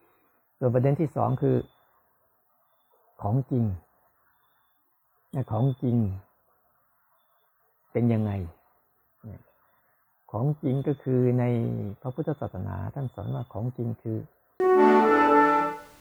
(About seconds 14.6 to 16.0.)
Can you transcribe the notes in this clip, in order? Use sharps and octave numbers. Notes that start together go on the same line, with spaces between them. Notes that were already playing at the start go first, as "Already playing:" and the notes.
Already playing: F#4
B2 A3 D4
E2 E3 D4 A4
E3 D4